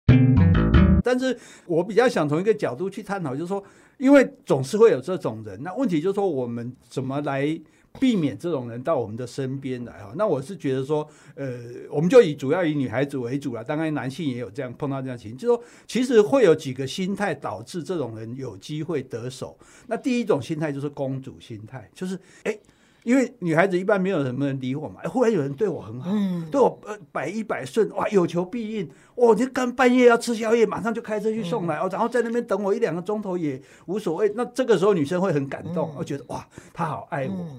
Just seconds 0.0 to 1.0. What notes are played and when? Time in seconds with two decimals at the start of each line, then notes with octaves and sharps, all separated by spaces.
0.08 B2 D3 B3 C4
0.36 F#2 E3
0.54 A1 E3
0.74 A1 D#2 F#3 G3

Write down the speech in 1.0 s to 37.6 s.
但是我比较想从一个角度去探讨，就是说，因为总是会有这种人，那问题就是说，我们怎么来？避免这种人到我们的身边来哈，那我是觉得说，呃，我们就以主要以女孩子为主了，当然男性也有这样碰到这样情，就说其实会有几个心态导致这种人有机会得手。那第一种心态就是公主心态，就是哎。因为女孩子一般没有什么人理我嘛，忽然有人对我很好，对我呃百依百顺，哇，有求必应，哦，你刚半夜要吃宵夜，马上就开车去送来，哦，然后在那边等我一两个钟头也无所谓。那这个时候女生会很感动，我觉得哇，他好爱我。